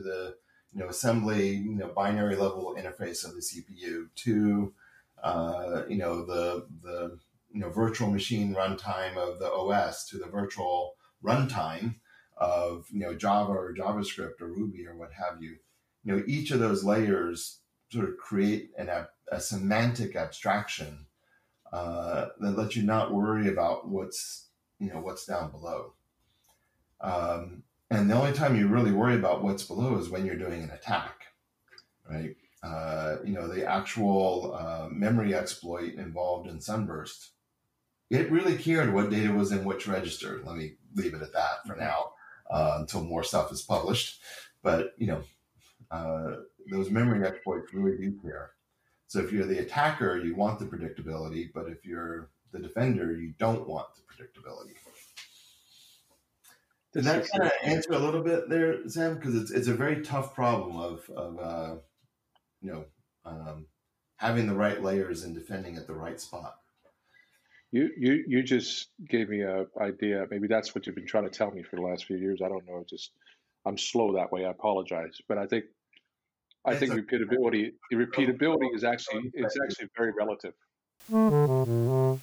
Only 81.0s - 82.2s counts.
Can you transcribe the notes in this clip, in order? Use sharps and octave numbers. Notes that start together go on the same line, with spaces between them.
A3
D3
C3
A#2
C3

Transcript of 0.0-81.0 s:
the you know assembly you know binary level interface of the CPU to uh, you know the the you know virtual machine runtime of the OS to the virtual runtime of you know Java or JavaScript or Ruby or what have you. You know each of those layers sort of create an, a, a semantic abstraction uh, that lets you not worry about what's you know what's down below. Um, and the only time you really worry about what's below is when you're doing an attack, right? Uh, you know, the actual uh, memory exploit involved in Sunburst it really cared what data was in which register. Let me leave it at that for now uh, until more stuff is published. But you know, uh, those memory exploits really do care. So if you're the attacker, you want the predictability, but if you're the defender, you don't want the predictability. Does that kind of answer a little bit there, Sam? Because it's it's a very tough problem of of uh, you know um, having the right layers and defending at the right spot. You, you, you just gave me a idea. Maybe that's what you've been trying to tell me for the last few years. I don't know. Just I'm slow that way. I apologize, but I think I think repeatability the repeatability is actually it's actually very relative.